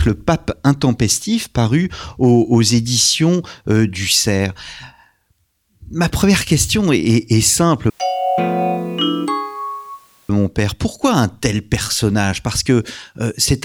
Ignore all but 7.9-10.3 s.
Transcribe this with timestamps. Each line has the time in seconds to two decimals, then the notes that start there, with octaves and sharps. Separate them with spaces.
8.00 C#5 F5 F#5
8.38 F3 A3 B3
8.98 D4 E4
9.28 G#4 C#6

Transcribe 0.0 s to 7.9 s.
le pape intempestif, paru aux, éditions euh, du Cerf. Ma première question est, simple,